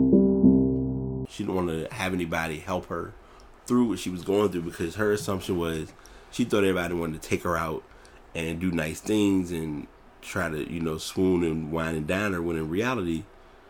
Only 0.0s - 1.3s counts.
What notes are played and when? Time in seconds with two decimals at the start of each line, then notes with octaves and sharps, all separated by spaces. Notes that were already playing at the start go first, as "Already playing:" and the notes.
Already playing: C2 C3
0.13 G3
0.43 C2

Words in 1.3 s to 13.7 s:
She didn't want to have anybody help her through what she was going through because her assumption was she thought everybody wanted to take her out and do nice things and try to you know swoon and wine and dine her when in reality